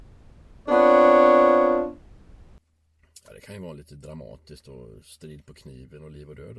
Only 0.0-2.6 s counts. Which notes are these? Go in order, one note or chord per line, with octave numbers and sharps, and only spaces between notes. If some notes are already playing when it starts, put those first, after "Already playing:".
B3 C4 D4 F4 C#5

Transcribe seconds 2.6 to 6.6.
Ja, det kan ju vara lite dramatiskt och strid på kniven och liv och död